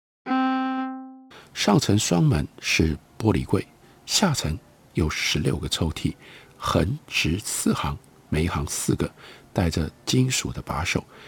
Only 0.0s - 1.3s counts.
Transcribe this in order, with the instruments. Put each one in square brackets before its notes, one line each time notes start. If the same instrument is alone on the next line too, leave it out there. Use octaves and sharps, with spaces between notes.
[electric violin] C4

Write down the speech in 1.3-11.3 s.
上层双门是玻璃柜，下层有十六个抽屉，横直四行，每一行四个，带着金属的把手，